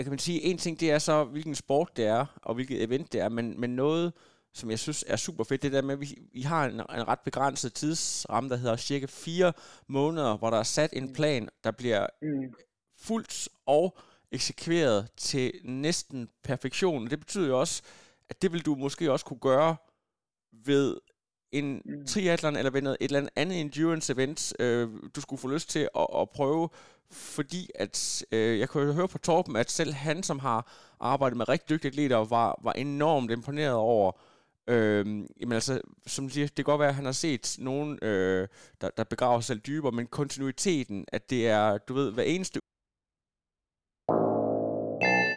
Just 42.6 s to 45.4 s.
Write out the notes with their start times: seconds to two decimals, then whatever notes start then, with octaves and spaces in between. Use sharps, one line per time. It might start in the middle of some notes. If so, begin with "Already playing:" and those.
44.09 A1 D#2
45.01 B1 A6 C7 E7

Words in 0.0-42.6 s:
jeg kan man sige, en ting det er så, hvilken sport det er, og hvilket event det er, men, men noget, som jeg synes er super fedt, det der med, at vi, vi har en, en ret begrænset tidsramme, der hedder cirka fire måneder, hvor der er sat en plan, der bliver mm. fuldt og eksekveret til næsten perfektion. Det betyder jo også, at det vil du måske også kunne gøre ved en mm. triathlon eller ved noget, et eller andet endurance event, øh, du skulle få lyst til at, at prøve, fordi at øh, jeg kunne høre på Torben, at selv han, som har arbejdet med rigtig dygtige atleter, var, var enormt imponeret over, Øh, jamen altså, som siger, det kan godt være, at han har set nogen, øh, der, der begraver sig selv dybere, men kontinuiteten, at det er, du ved, hver eneste